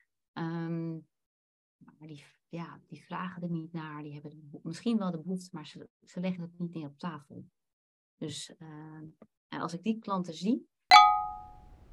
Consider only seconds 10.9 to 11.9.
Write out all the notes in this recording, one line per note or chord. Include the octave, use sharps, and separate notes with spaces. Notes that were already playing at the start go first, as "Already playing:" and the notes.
F#5 G#5 D#6